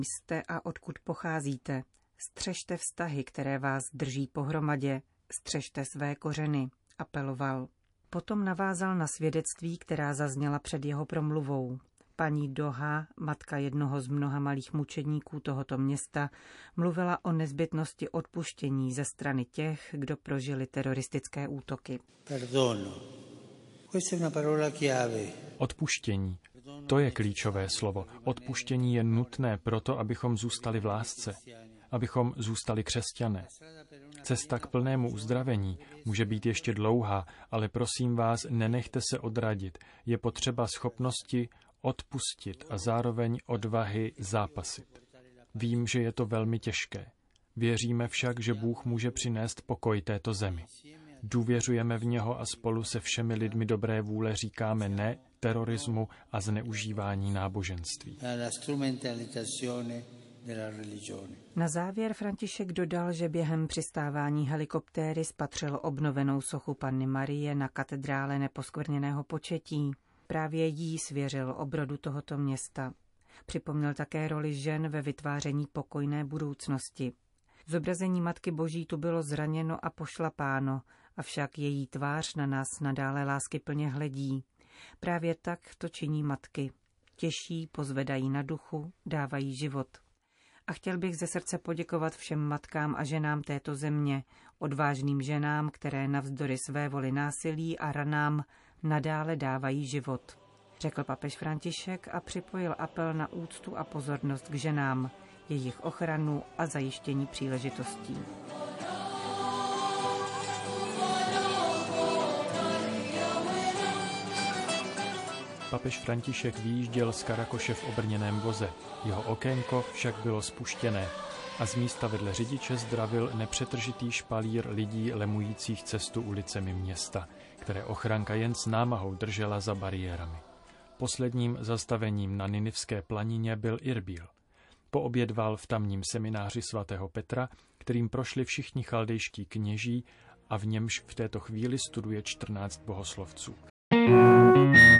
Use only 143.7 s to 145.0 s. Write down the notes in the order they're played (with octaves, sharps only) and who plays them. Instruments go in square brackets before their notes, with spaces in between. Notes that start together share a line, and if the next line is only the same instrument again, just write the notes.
[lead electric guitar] A#3
[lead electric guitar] B1 A#2 [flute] F#4
[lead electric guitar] C#3
[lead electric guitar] E2 A#2 [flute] A#6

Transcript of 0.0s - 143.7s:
jste a odkud pocházíte. Střežte vztahy, které vás drží pohromadě. Střežte své kořeny, apeloval. Potom navázal na svědectví, která zazněla před jeho promluvou. Paní Doha, matka jednoho z mnoha malých mučedníků tohoto města, mluvila o nezbytnosti odpuštění ze strany těch, kdo prožili teroristické útoky. Perdono. Odpuštění. To je klíčové slovo. Odpuštění je nutné proto, abychom zůstali v lásce, abychom zůstali křesťané. Cesta k plnému uzdravení může být ještě dlouhá, ale prosím vás, nenechte se odradit. Je potřeba schopnosti odpustit a zároveň odvahy zápasit. Vím, že je to velmi těžké. Věříme však, že Bůh může přinést pokoj této zemi. Důvěřujeme v něho a spolu se všemi lidmi dobré vůle říkáme ne terorismu a zneužívání náboženství. Na závěr František dodal, že během přistávání helikoptéry spatřil obnovenou sochu Panny Marie na katedrále neposkvrněného početí. Právě jí svěřil obrodu tohoto města. Připomněl také roli žen ve vytváření pokojné budoucnosti. Zobrazení Matky Boží tu bylo zraněno a pošlapáno, avšak její tvář na nás nadále lásky plně hledí. Právě tak to činí matky. Těší, pozvedají na duchu, dávají život. A chtěl bych ze srdce poděkovat všem matkám a ženám této země, odvážným ženám, které navzdory své voli násilí a ranám nadále dávají život. řekl papež František a připojil apel na úctu a pozornost k ženám, jejich ochranu a zajištění příležitostí. Papež František výjížděl z Karakoše v obrněném voze. Jeho okénko však bylo spuštěné a z místa vedle řidiče zdravil nepřetržitý špalír lidí lemujících cestu ulicemi města, které ochranka jen s námahou držela za bariérami. Posledním zastavením na Ninivské planině byl Irbil. Poobědval v tamním semináři svatého Petra, kterým prošli všichni chaldejští kněží a v němž v této chvíli studuje 14 bohoslovců.